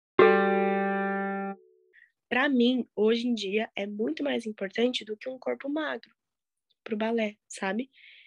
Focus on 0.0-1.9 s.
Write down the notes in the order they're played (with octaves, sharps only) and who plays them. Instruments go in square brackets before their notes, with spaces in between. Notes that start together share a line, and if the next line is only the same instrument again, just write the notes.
[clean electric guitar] G3 [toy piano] F#4 A4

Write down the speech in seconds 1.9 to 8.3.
para mim, hoje em dia, é muito mais importante do que um corpo magro pro balé, sabe?